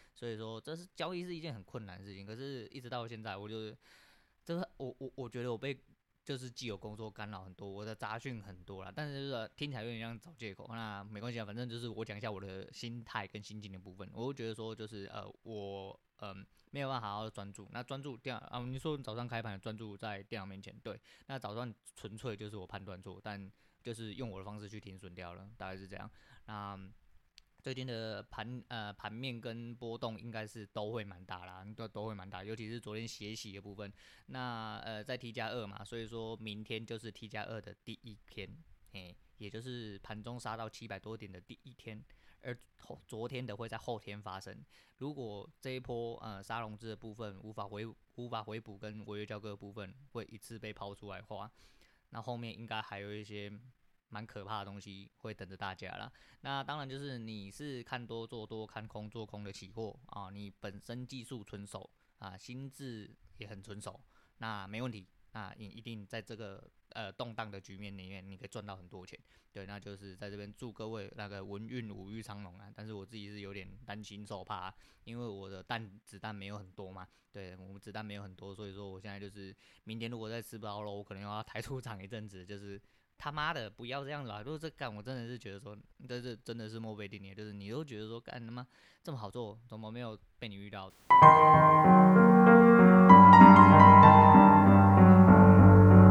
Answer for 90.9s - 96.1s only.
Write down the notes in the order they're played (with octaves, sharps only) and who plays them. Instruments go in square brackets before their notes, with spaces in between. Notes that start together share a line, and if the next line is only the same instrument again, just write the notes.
[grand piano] B5
D#3 C6
D#3
F#3
A#3
A#3
F#3
G2 B5
A#5
G2
C6
D#3
B5
D#3 A5
G2
G2
F#3
G1
G1
F#3